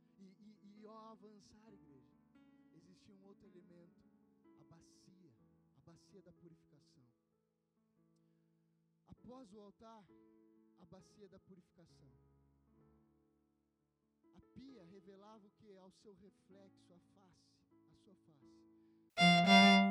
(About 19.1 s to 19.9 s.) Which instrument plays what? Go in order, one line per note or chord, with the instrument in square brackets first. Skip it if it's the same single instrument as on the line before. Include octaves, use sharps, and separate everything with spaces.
[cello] F3 [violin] F5
[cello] G3 [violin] F5